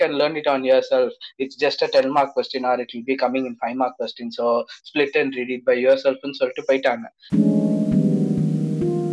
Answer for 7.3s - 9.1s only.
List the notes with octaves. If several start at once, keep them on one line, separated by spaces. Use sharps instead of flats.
E3 F3 G#3 A3 C#4 D4
D#3 F#3 G3 B3
D#3
F4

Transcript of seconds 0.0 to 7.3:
can learn it on yourself it's just a ten mark question or it will be coming in five mark question so split and read it by your செல்ஃப்னு சொல்லிட்டு போயிட்டாங்க.